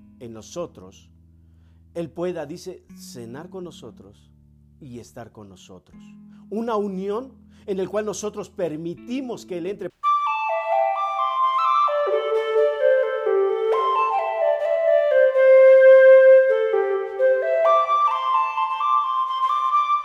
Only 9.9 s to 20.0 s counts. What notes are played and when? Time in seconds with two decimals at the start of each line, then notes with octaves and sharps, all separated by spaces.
10.03 D6
10.27 A5
10.49 E5
10.72 G5
10.96 D6
11.19 C6
11.42 C6
11.58 E6
11.65 D6
11.88 D5
12.07 G4
12.11 A4
12.34 A4
12.57 D5
12.81 C5
13.03 A4
13.26 G4
13.50 A4
13.73 C6
13.95 A5
14.12 G5
14.19 E5
14.41 D5
14.59 D5
14.65 E5
14.88 D5
15.11 C5
15.34 C5
16.49 A4
16.73 G4
17.19 C5
17.42 E5
17.65 D6
17.88 D6
18.07 A5
18.11 C6
18.34 A5
18.57 C6
18.70 C6
18.80 D6
19.04 C6
19.27 C6
19.42 C6
19.50 D6
19.73 D6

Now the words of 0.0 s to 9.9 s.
en nosotros, Él pueda, dice, cenar con nosotros y estar con nosotros. Una unión en el cual nosotros permitimos que Él entre.